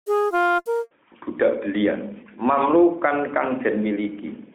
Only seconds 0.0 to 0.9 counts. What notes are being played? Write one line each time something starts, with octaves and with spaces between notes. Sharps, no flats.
G#4
F4
A#4